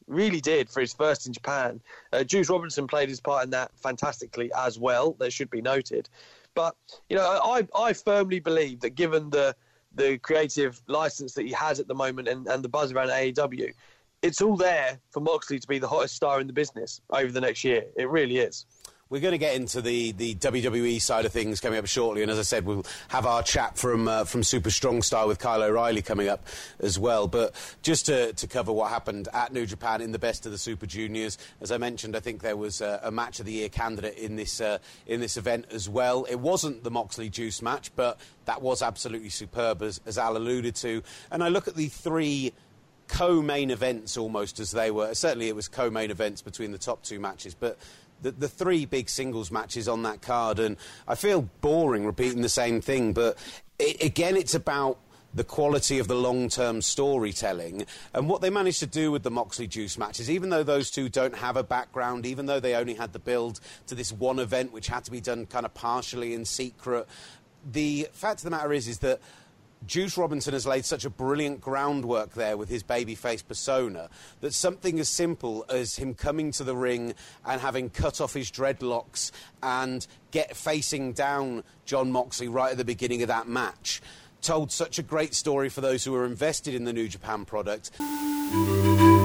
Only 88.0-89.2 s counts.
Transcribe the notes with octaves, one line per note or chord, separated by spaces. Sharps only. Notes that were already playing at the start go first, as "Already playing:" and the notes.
Already playing: D4
G2 E4
G4
E4
E4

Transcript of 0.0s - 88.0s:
Really did for his first in Japan. Uh, Juice Robinson played his part in that fantastically as well. That should be noted. But you know, I I firmly believe that given the the creative license that he has at the moment and, and the buzz around AEW, it's all there for Moxley to be the hottest star in the business over the next year. It really is. We're going to get into the, the WWE side of things coming up shortly, and as I said, we'll have our chat from uh, from Super Strong Style with Kyle O'Reilly coming up as well. But just to, to cover what happened at New Japan in the best of the Super Juniors, as I mentioned, I think there was a, a match of the year candidate in this uh, in this event as well. It wasn't the Moxley Juice match, but that was absolutely superb, as, as Al alluded to. And I look at the three co-main events almost as they were. Certainly, it was co-main events between the top two matches, but the, the three big singles matches on that card, and I feel boring repeating the same thing, but it, again, it's about the quality of the long term storytelling. And what they managed to do with the Moxley Juice matches, even though those two don't have a background, even though they only had the build to this one event, which had to be done kind of partially in secret, the fact of the matter is, is that Juice Robinson has laid such a brilliant groundwork there with his babyface persona that something as simple as him coming to the ring and having cut off his dreadlocks and get facing down Jon Moxley right at the beginning of that match told such a great story for those who were invested in the New Japan product